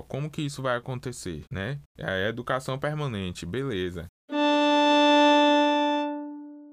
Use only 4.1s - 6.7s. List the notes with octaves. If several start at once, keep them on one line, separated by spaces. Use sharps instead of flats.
D4 A5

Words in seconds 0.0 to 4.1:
Como que isso vai acontecer, né? É a educação permanente, beleza.